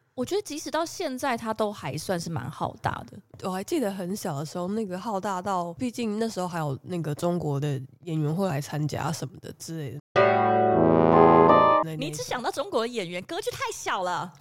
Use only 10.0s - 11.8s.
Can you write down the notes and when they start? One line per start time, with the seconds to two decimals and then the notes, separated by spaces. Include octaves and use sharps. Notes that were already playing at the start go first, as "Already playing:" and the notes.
10.16 A2 G3 F#4
10.74 E2
11.12 G#4 G5 A5 C6
11.49 D#4 G#4 D5 D#5